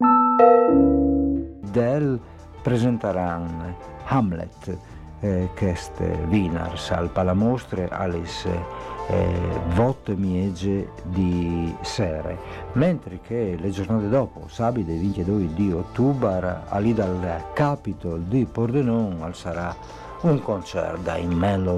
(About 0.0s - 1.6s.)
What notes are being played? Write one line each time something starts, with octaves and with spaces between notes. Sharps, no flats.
B3 A5 E6
A#4 B4 F5
D2 C#4 E4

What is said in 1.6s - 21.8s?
Dell presenteranno. Hamlet eh, queste Wieners al Palamostre Alice eh, votte miege di sere. Mentre che le giornate dopo sabato 22 di ottobre lì dal Capitol di Pordenone al sarà un concerto in mellow